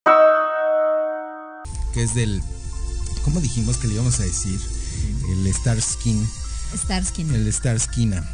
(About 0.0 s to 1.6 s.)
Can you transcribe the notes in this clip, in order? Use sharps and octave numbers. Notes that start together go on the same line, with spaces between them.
D#4 F#5 C#6 E6